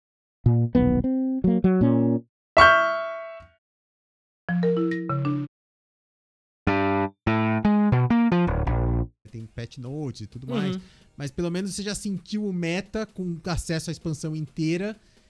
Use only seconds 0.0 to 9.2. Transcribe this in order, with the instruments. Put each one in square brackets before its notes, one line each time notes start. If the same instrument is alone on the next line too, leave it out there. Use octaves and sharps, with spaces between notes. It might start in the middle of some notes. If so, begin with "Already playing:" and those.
[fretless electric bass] A#2
D#1 B1 B3
C4
F#3 A#3
F#3
A#2 C#4
[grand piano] E5 C#6 F6 G6
[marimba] F3
A#4
E4
A#6
C#3
D4
[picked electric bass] G2
A2
G#3
B2
A#3
F3
D1
A#1